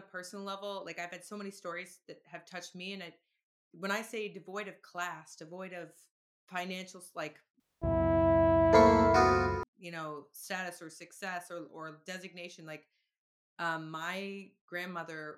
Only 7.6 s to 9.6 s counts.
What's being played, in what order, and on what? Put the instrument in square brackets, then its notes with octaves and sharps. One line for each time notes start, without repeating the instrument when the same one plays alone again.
[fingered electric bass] C#2 F#2 B2 [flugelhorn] E4
[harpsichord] A3 A#3 C#6 [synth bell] A4 C5 B5
[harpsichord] B3 F4 F#4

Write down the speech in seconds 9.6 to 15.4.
you know, status or success or or designation, like um, my grandmother